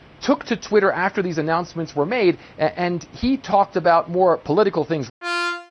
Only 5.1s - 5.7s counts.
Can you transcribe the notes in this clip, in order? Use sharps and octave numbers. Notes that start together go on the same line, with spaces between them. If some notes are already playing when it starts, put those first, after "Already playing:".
F4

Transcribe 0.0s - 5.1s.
took to Twitter after these announcements were made, and he talked about more political things